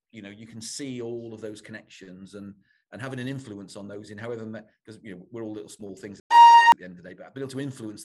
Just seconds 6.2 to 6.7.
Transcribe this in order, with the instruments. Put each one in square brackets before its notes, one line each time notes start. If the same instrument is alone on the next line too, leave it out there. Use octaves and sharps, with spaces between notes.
[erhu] A#5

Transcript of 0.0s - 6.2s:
you know you can see all of those connections. And and having an influence on those in however because you know we're all little small things